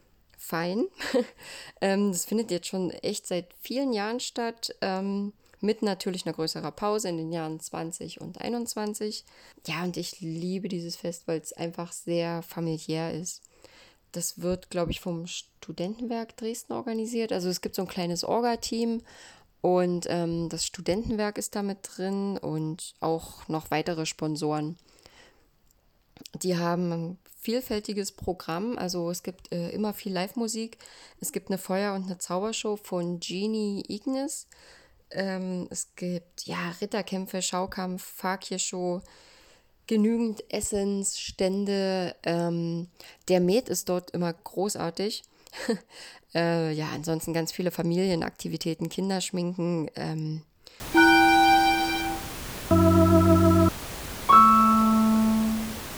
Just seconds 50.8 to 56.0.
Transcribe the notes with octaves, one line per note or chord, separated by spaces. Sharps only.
E4 G5 A#5 F#6
F#2 E4
A3 C#6 E6